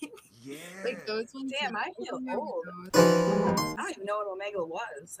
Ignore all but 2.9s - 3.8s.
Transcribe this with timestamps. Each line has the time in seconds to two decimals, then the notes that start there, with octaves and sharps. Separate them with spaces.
2.94 E3 F3 D4 D#4 F#4 B4
3.27 G3 G#3
3.43 F2 G3 B5
3.57 D#2 C6